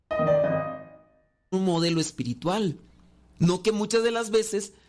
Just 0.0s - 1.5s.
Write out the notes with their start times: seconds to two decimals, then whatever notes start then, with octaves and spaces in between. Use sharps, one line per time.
0.11 D#5
0.19 D#3
0.27 D5
0.44 G#1 D#5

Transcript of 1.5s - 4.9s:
un modelo espiritual? No que muchas de las veces